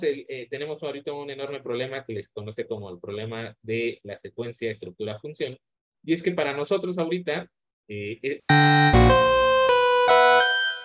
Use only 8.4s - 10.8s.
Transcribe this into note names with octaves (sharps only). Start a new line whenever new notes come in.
D3 G5 A#6
A#1 A#2 F#4
C5
B4
B4 E5 F#5
G6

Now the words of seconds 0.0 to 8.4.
eh, tenemos ahorita un enorme problema que les conoce como el problema de la secuencia estructura-función. Y es que para nosotros ahorita eh,